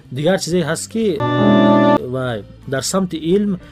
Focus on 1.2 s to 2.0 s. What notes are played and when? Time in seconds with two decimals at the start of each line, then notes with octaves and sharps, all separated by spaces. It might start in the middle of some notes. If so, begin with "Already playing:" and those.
Already playing: B2 D4
1.38 G#3 C#4 E4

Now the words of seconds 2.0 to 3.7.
вай дар самти илм